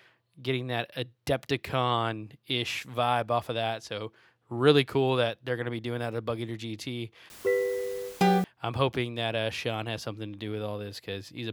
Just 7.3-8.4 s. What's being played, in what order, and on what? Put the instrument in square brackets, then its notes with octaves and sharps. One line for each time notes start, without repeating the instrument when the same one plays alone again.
[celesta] G4 B4 B6
[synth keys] F#3 [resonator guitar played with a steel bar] B3 G4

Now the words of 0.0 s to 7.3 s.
getting that Adepticon ish vibe off of that. So really cool that they're going to be doing that at Bug Eater GT.